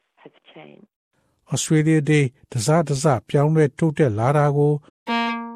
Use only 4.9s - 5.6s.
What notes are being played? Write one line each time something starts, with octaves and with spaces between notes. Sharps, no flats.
A#3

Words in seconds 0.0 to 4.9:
has changed. Australia Day တစားတစားပြောင်းလဲတိုးတက်လာတာကို